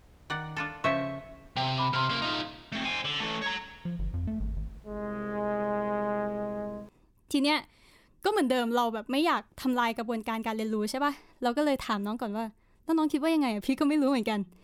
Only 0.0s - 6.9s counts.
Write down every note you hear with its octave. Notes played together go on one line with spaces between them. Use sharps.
D#3 D5 F#5
D4 F4 A4
C#3 F3 C5 E5 C#6
C3 G5
B5 D6
C3 C6 F6
C#3 A#3
D#4 F4
A3 C4
C5 G#5
D3
E3 A3
C#5 A#5
F3
G1
F2
A3
G#1
G#1
C2 G#3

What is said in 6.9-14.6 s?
ทีเนี้ยก็เหมือนเดิมเราแบบไม่อยากทำลายกระบวนการการเรียนรู้ใช่ปะเราก็เลยถามน้องก่อนว่าแล้วน้องคิดว่ายังไงอะพี่ก็ไม่รู้เหมือนกัน